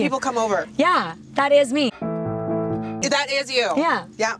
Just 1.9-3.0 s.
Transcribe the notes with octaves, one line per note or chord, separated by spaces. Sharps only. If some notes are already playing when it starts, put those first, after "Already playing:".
E3 A3 E4
A2
E3 A3 E4
A2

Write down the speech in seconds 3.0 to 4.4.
That is you. Yeah. Yeah.